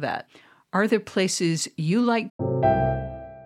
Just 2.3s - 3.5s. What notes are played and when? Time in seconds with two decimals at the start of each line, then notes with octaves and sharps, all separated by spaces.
2.39 C3 F#3 A3
2.63 C2 E5 G5